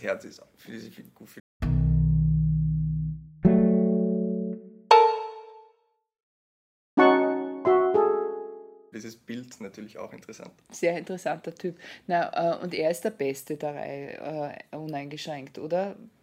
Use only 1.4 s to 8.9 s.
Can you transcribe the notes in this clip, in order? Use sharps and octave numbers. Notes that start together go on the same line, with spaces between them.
B1 D#3
F#3 G3 A3
A4 A#4 A5
C#4 D#4 F#4 F#5 A5 C#6
F#4 E5 C6
G#4 A4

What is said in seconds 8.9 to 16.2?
dieses Bild natürlich auch interessant. Sehr interessanter Typ. Na, äh, und er ist der Beste der Reihe, äh, uneingeschränkt, oder?